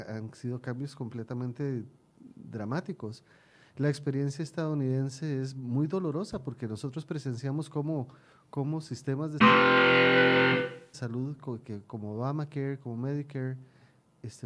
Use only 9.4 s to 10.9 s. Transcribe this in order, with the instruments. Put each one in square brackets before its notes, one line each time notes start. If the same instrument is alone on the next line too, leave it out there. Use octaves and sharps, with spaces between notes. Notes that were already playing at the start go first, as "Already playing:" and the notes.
[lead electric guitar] C3 F3 [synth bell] A3 C6 D#6 [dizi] B4